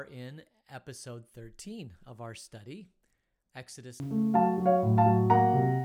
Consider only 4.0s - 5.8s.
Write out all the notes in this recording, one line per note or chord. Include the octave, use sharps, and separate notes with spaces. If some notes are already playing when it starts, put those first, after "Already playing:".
Already playing: C#3
A3
F#3 F5 A5
F#3
C#5 F5
A2
F5 A5
F#3
A#3 F#5 A#5
C3